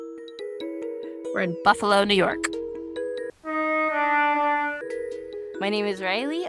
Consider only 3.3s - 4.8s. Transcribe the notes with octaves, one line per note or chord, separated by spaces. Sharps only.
D#4
D4
D4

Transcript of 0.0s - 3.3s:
We're in Buffalo, New York.